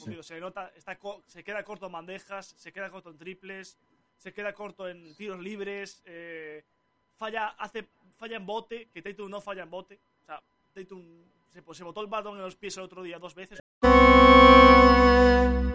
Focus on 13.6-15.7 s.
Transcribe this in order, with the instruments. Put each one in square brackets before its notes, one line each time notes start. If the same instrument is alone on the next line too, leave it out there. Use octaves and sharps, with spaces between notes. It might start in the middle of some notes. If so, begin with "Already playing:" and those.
[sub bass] C2 [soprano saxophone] B3 [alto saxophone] C4 [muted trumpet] C#6